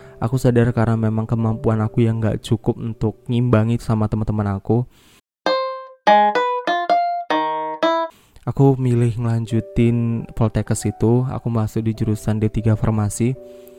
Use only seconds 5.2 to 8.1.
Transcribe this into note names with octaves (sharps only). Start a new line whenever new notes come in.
C5
G#3
B4
F4
F5
D#3
E4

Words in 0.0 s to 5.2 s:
Aku sadar karena memang kemampuan aku yang gak cukup untuk ngimbangi sama teman-teman aku.